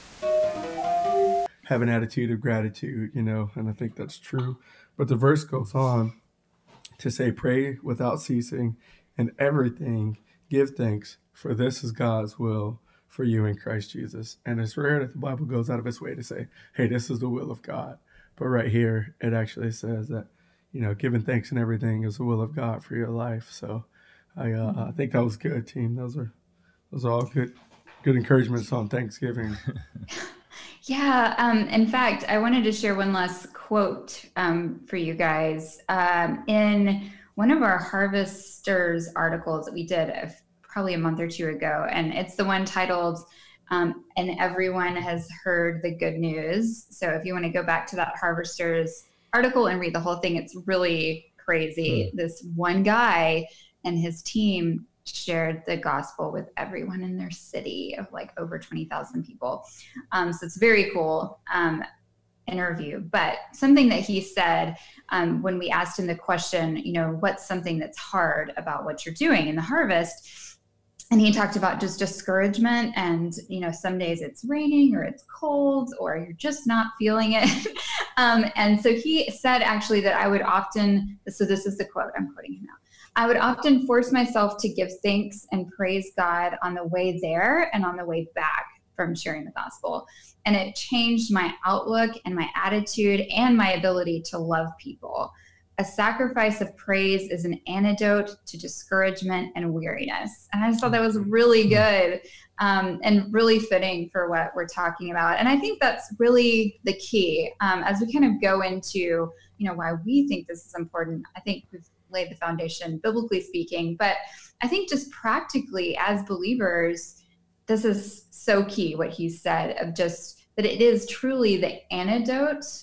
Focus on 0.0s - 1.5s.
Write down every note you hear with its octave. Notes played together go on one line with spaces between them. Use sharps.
F#3 F#4 D#5
F3 F4
D#4
E3 E4
G5
F3 F4 F5
G3 G4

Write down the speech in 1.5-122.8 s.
"Have an attitude of gratitude," you know. And I think that's true. But the verse goes on to say, "Pray without ceasing, and everything give thanks, for this is God's will." For you in Christ Jesus. And it's rare that the Bible goes out of its way to say, hey, this is the will of God. But right here, it actually says that you know, giving thanks and everything is the will of God for your life. So I, uh, I think that was good, team. Those are those are all good good encouragements on Thanksgiving. yeah. Um, in fact, I wanted to share one last quote um, for you guys. Um, in one of our harvesters articles that we did probably a month or two ago, and it's the one titled um, and everyone has heard the good news. So if you want to go back to that harvesters article and read the whole thing. It's really crazy. Mm. This one guy and his team shared the gospel with everyone in their city of like over 20,000 people. Um, so it's very cool um, interview. But something that he said um, when we asked him the question, you know, what's something that's hard about what you're doing in the harvest? And he talked about just discouragement and you know some days it's raining or it's cold or you're just not feeling it. Um, and so he said actually that i would often so this is the quote i'm quoting him now. I would often force myself to give thanks and praise god on the way there and on the way back from sharing the gospel. And it changed my outlook and my attitude and my ability to love people a sacrifice of praise is an antidote to discouragement and weariness. And I just thought that was really hmm. good um, and really fitting for what we're talking about. And I think that's really the key um, as we kind of go into, you know, why we think this is important. I think we've laid the foundation, biblically speaking, but I think just practically as believers, this is so key what he said of just that it is truly the antidote